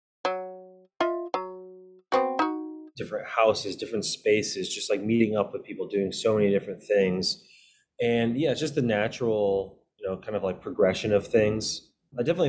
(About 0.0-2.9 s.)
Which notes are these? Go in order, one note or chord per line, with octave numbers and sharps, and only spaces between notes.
F#3
F4 D#5 E5
F#3
B3 C4 F#4
D#4 F#4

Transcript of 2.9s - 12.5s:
different houses, different spaces, just like meeting up with people, doing so many different things. And yeah, it's just the natural, you know, kind of like progression of things. I definitely